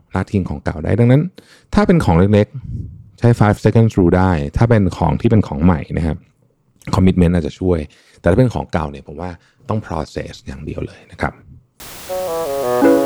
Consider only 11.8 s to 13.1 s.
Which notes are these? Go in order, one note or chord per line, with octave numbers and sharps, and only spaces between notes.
F#3
E3
C#3
B2
C#3 C#4 E4 B4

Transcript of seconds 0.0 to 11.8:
ละทิ้งของเก่าได้ดังนั้น ถ้าเป็นของเล็กๆ ใช้ 5 seconds rule ได้ ถ้าเป็นของที่เป็นของใหม่นะครับ commitment อาจจะช่วย แต่ถ้าเป็นของเก่าเนี่ยผมว่า ต้อง process อย่างเดียวเลยนะครับ